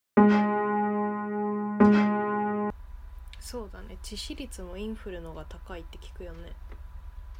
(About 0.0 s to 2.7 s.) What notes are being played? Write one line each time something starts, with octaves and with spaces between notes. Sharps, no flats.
G#3
G#3